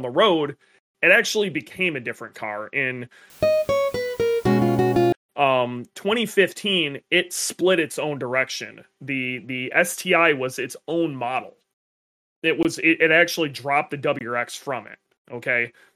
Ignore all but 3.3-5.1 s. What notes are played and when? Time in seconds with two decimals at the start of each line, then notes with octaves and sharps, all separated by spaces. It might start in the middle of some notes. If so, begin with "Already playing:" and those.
3.43 D#5
3.69 C#5
3.94 B4
4.20 A#4
4.45 B2 G#3 C#4 F#4
4.62 F4
4.79 F#4
4.96 F4